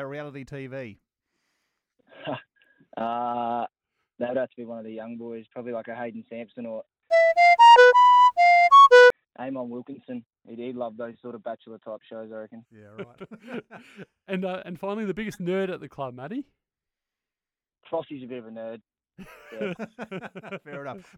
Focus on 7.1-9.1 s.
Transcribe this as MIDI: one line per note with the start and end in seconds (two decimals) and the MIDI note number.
7.11 7.31 76
7.36 7.53 77
7.59 7.77 82
7.77 7.93 71
7.94 8.27 83
8.37 8.67 77
8.71 8.85 85
8.91 9.08 71